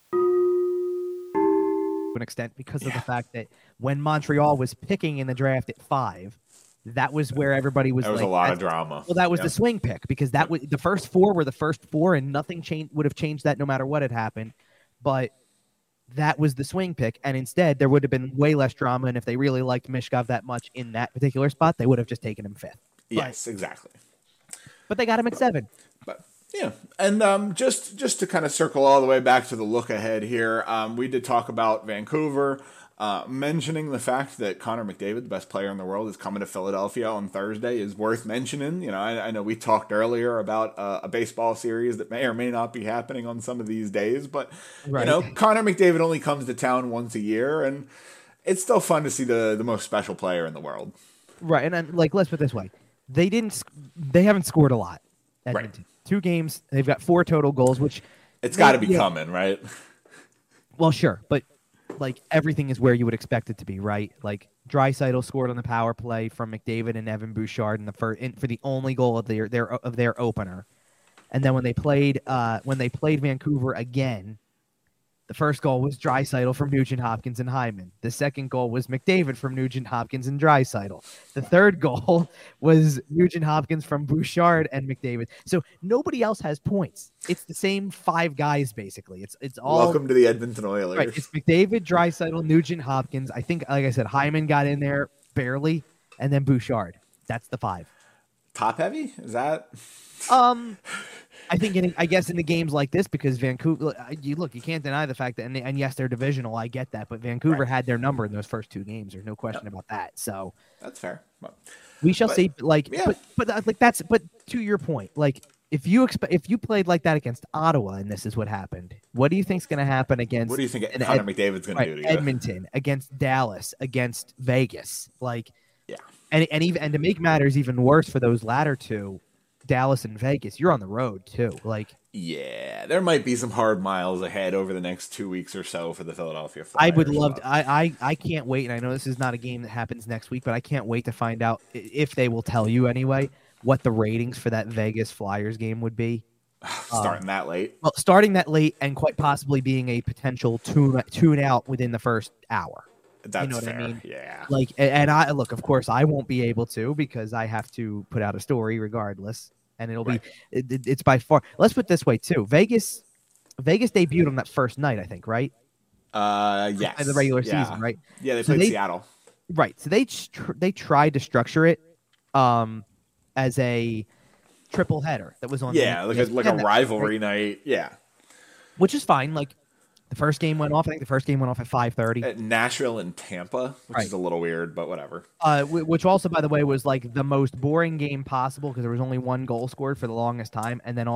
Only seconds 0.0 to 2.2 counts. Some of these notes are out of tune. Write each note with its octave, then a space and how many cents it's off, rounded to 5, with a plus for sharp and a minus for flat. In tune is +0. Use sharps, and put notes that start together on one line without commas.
F4 +45 D#6 +0
E4 -40 G4 +0 A5 +0